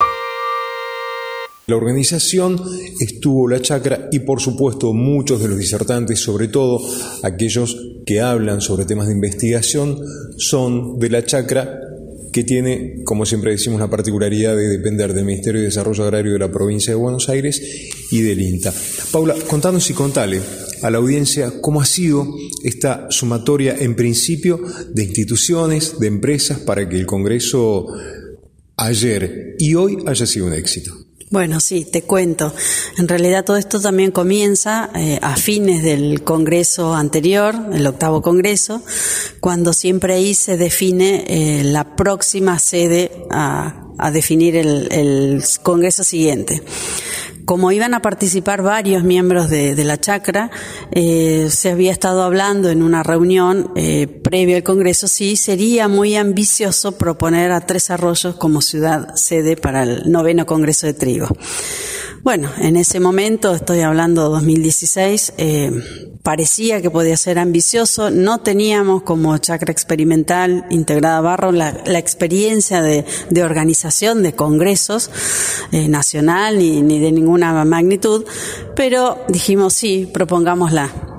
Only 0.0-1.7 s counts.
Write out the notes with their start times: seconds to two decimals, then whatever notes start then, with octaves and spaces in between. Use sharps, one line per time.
0.01 A#4 C5 D6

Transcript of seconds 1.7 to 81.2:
la organización estuvo la chacra y por supuesto muchos de los disertantes, sobre todo aquellos que hablan sobre temas de investigación, son de la chacra que tiene, como siempre decimos, la particularidad de depender del Ministerio de Desarrollo Agrario de la provincia de Buenos Aires y del INTA. Paula, contanos y contale a la audiencia cómo ha sido esta sumatoria en principio de instituciones, de empresas, para que el Congreso ayer y hoy haya sido un éxito. Bueno, sí, te cuento. En realidad todo esto también comienza eh, a fines del Congreso anterior, el octavo Congreso, cuando siempre ahí se define eh, la próxima sede a, definir el Congreso siguiente como iban a participar varios miembros de, la chacra, eh, se había estado hablando en una reunión eh, previa al Congreso si sería muy ambicioso proponer a Tres Arroyos como ciudad sede para el noveno Congreso de Trigo. Bueno, en ese momento, estoy hablando de 2016, eh, parecía que podía ser ambicioso. No teníamos como chacra experimental integrada Barro la, experiencia de, organización de congresos eh, nacional ni, ni de ninguna magnitud, pero dijimos sí, propongámosla.